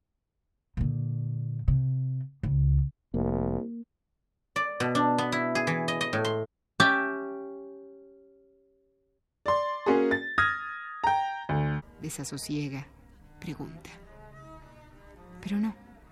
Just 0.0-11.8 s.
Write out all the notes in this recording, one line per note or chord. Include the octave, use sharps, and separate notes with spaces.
A#2 D3
C3
C#2
F1 C2 A#3
D5
B2
D4
B3
E4
G#4
E3
D#5
D#5
A2
C6
C#4 G4 E5 A5
D5 C6
A#3 C#4 F#4 G#4
A6
D#6 F6 G#6 A#6
G5 A#5
D2